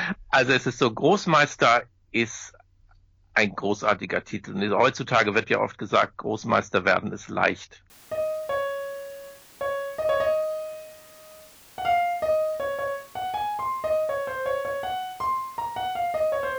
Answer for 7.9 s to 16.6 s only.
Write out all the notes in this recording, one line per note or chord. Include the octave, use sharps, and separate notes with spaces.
D#5
C#5
C#5
D#5
C#5
D#5
F#5
F5
D#5
C#5
C#5
F#5
G#5
C6
D#5
C#5
C5
C#5
C#5
F#5
C6
A#5
F#5
F5
D#5
C#5
C5